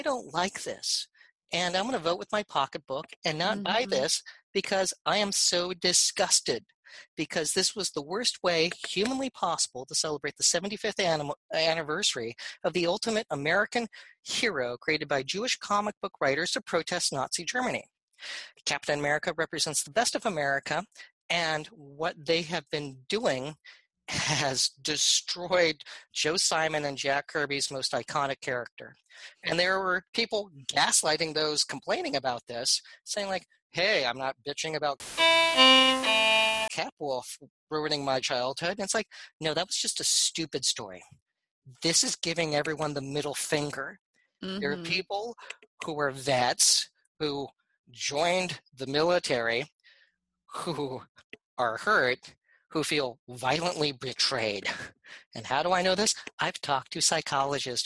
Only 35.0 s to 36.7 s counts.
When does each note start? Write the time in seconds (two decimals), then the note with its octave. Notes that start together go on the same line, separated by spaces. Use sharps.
35.17 E4
35.56 C4
36.03 A3